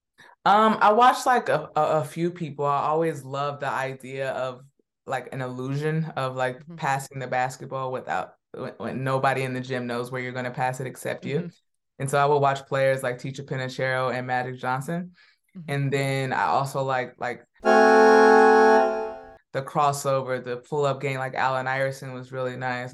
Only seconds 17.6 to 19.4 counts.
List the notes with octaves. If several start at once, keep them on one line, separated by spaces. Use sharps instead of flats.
A3 C4 F#4 G#5 F6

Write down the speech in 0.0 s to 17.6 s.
Um, I watched like a, a, a few people. I always love the idea of like an illusion of like mm-hmm. passing the basketball without when, when, nobody in the gym knows where you're going to pass it except you. Mm-hmm. And so I would watch players like Ticha Penicheiro and Magic Johnson. Mm-hmm. And then I also like like